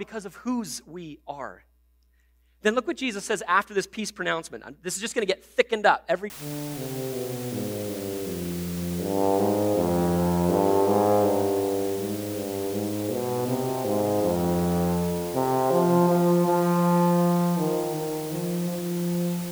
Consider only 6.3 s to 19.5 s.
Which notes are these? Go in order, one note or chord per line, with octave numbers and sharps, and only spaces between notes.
D3
C3
B2
G#2
G2
F2
G2
G#2
F2
G2
G#2
G2
G#2
G2
G#2
B2
C3
G#2
F2
C3
F3
F3
F3
D#3
D#3
F3
F3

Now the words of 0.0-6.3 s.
because of whose we are. Then look what Jesus says after this peace pronouncement. Uh, this is just going to get thickened up every